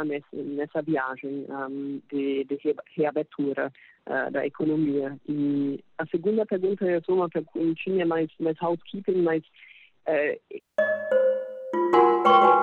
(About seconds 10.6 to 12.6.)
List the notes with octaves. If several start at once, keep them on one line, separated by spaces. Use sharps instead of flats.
D#5
C5
F4
F4 F#4 A#4 F#5 G#5 C6
B4 G5 C6 C#6
F#4 B4 G#5